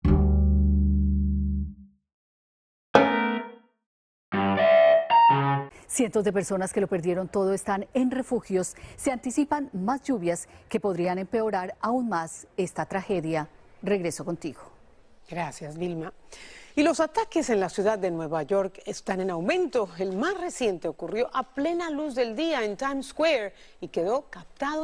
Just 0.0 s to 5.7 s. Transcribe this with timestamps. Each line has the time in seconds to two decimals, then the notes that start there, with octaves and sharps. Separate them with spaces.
0.05 D2 G3
2.95 A3 B3 C#4 A#4
4.34 G2
4.57 D5 E5
5.11 A#5
5.30 C#3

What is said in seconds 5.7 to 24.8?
Cientos de personas que lo perdieron todo están en refugios. Se anticipan más lluvias que podrían empeorar aún más esta tragedia. Regreso contigo. Gracias, Vilma. Y los ataques en la ciudad de Nueva York están en aumento. El más reciente ocurrió a plena luz del día en Times Square y quedó captado